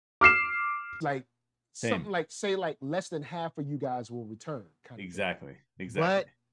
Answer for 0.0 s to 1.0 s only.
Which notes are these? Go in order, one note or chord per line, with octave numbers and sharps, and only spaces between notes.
D6 F6 C7 E7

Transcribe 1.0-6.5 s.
like Same. something like say like less than half of you guys will return. Kind of. Exactly. Exactly.